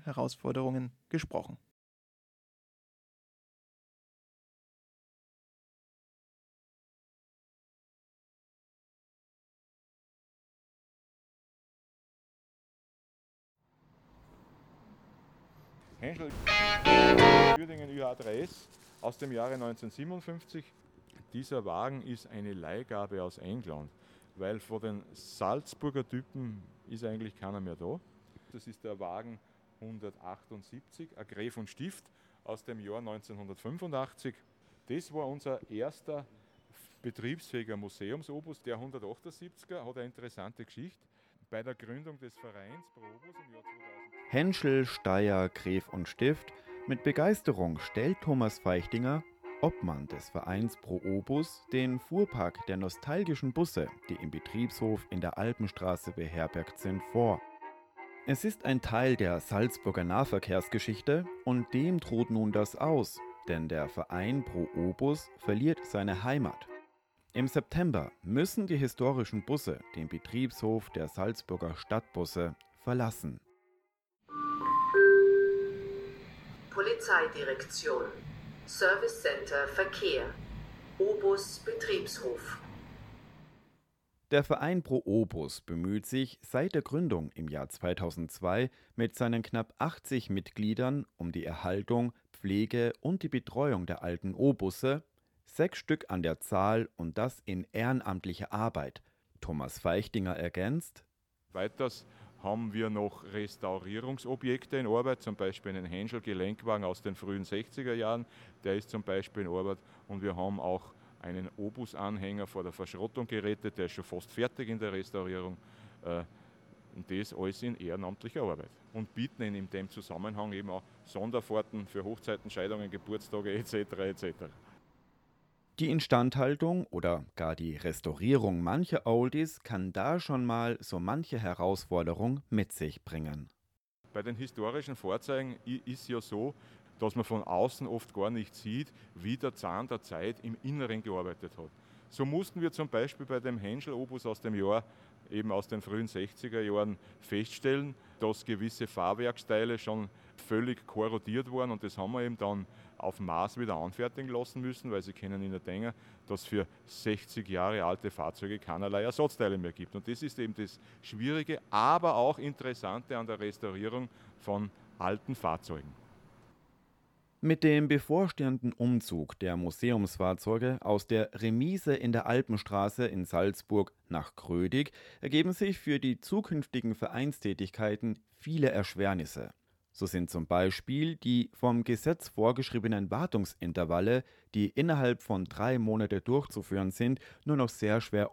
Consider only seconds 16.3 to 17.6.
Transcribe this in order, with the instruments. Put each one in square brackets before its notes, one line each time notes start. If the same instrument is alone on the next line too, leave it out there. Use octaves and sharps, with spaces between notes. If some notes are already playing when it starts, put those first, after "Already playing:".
[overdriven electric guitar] D#5 G#5
[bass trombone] B1 [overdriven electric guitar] D3 [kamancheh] A5
[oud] C#3 [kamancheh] A#3 [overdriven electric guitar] B4 A#5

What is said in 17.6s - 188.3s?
Uerdingen UA3S aus dem Jahre 1957. Dieser Wagen ist eine Leihgabe aus England weil von den Salzburger Typen ist eigentlich keiner mehr da. Das ist der Wagen 178, ein Gräf und Stift aus dem Jahr 1985. Das war unser erster betriebsfähiger Museumsobus. Der 178er hat eine interessante Geschichte. Bei der Gründung des Vereins Pro Obus im Jahr 2000. Henschel, Steyr, Gräf und Stift. Mit Begeisterung stellt Thomas Feichtinger, Obmann des Vereins Pro Obus, den Fuhrpark der nostalgischen Busse, die im Betriebshof in der Alpenstraße beherbergt sind, vor. Es ist ein Teil der Salzburger Nahverkehrsgeschichte und dem droht nun das aus, denn der Verein Pro Obus verliert seine Heimat. Im September müssen die historischen Busse den Betriebshof der Salzburger Stadtbusse verlassen. Polizeidirektion Service Center Verkehr. Obus Betriebshof. Der Verein Pro Obus bemüht sich seit der Gründung im Jahr 2002 mit seinen knapp 80 Mitgliedern um die Erhaltung, Pflege und die Betreuung der alten Obusse, sechs Stück an der Zahl und das in ehrenamtlicher Arbeit. Thomas Feichtinger ergänzt, Weiters haben wir noch Restaurierungsobjekte in Arbeit, zum Beispiel einen Henschel-Gelenkwagen aus den frühen 60er Jahren, der ist zum Beispiel in Arbeit und wir haben auch einen Obus-Anhänger vor der Verschrottung gerettet, der ist schon fast fertig in der Restaurierung. Äh, und das alles in ehrenamtlicher Arbeit. Und bieten in dem Zusammenhang eben auch Sonderfahrten für Hochzeiten, Scheidungen, Geburtstage etc. etc. Die Instandhaltung oder gar die Restaurierung mancher Oldies kann da schon mal so manche Herausforderung mit sich bringen. Bei den historischen Fahrzeugen ist ja so, dass man von außen oft gar nicht sieht, wie der Zahn der Zeit im Inneren gearbeitet hat. So mussten wir zum Beispiel bei dem Henschel-Obus aus dem Jahr, eben aus den frühen 60er Jahren, feststellen, dass gewisse Fahrwerksteile schon völlig korrodiert waren und das haben wir eben dann auf Maß wieder anfertigen lassen müssen, weil Sie kennen in der denken, dass für 60 Jahre alte Fahrzeuge keinerlei Ersatzteile mehr gibt. Und das ist eben das Schwierige, aber auch Interessante an der Restaurierung von alten Fahrzeugen. Mit dem bevorstehenden Umzug der Museumsfahrzeuge aus der Remise in der Alpenstraße in Salzburg nach Grödig ergeben sich für die zukünftigen Vereinstätigkeiten viele Erschwernisse. So sind zum Beispiel die vom Gesetz vorgeschriebenen Wartungsintervalle, die innerhalb von drei Monate durchzuführen sind, nur noch sehr schwer